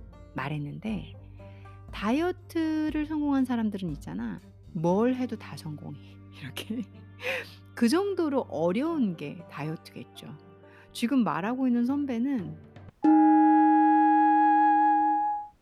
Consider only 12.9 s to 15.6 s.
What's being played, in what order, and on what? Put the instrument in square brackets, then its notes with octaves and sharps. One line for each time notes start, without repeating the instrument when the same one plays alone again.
[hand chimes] D#4 [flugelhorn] G#5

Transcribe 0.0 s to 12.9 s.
말했는데 다이어트를 성공한 사람들은 있잖아. 뭘 해도 다 성공해. 이렇게. 그 정도로 어려운 게 다이어트겠죠. 지금 말하고 있는 선배는